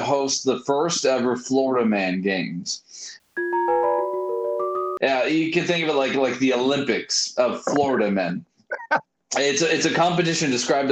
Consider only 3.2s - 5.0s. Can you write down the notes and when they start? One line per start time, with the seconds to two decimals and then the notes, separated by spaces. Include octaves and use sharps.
3.37 F4 G#6
3.53 F4 A#5
3.68 B4 G#5
3.83 D5 B5
3.98 F#4
4.13 F#4
4.29 A#4
4.44 D5
4.60 F#4 D6
4.75 F#4 D#6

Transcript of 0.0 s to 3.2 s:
host the first ever Florida Man Games.